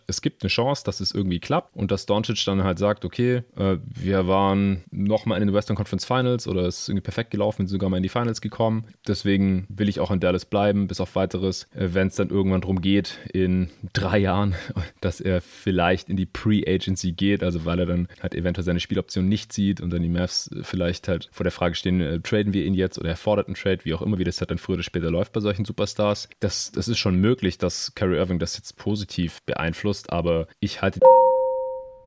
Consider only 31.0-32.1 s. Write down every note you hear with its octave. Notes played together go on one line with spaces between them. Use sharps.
C5 A#5